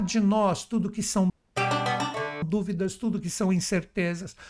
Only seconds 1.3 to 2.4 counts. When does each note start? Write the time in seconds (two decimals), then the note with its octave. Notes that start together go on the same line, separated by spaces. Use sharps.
1.56 B2 G3 G4
1.71 D4
1.86 B3
2.00 D4
2.14 D3 A3